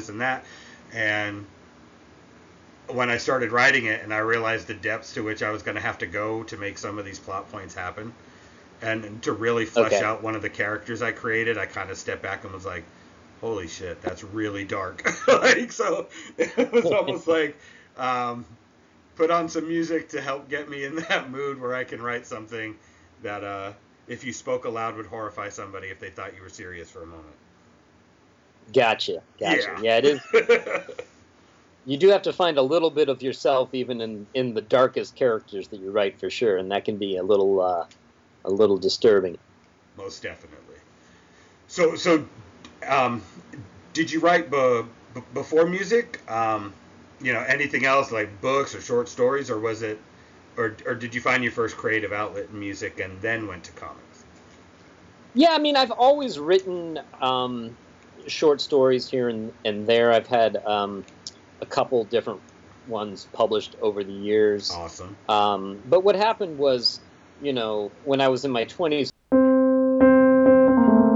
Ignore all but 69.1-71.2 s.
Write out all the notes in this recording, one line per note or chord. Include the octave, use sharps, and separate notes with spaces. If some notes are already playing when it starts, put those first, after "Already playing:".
C4
C4
C4
C4
A#3
A3
A#3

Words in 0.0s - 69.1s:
this and that. And when I started writing it, and I realized the depths to which I was going to have to go to make some of these plot points happen, and to really flesh Okay. out one of the characters I created, I kind of stepped back and was like, holy shit, that's really dark. like, so it was almost like, um, put on some music to help get me in that mood where I can write something that, uh, if you spoke aloud, would horrify somebody if they thought you were serious for a moment. Gotcha, gotcha. Yeah. Yeah, it is. You do have to find a little bit of yourself, even in in the darkest characters that you write, for sure, and that can be a little uh, a little disturbing. Most definitely. So, so, um, did you write be, b- before music? Um, you know, anything else like books or short stories, or was it, or, or did you find your first creative outlet in music and then went to comics? Yeah, I mean, I've always written um, short stories here and, and there. I've had um, a couple different ones published over the years. Awesome. Um, but what happened was, you know, when I was in my 20s